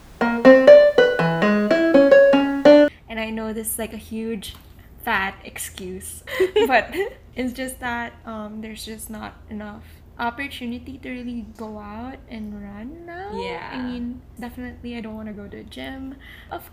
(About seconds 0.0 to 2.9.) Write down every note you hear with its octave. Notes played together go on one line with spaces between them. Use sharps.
A#3
C4
D5
B4
E3
G#3
E4
C#4
C#5
C#4
D4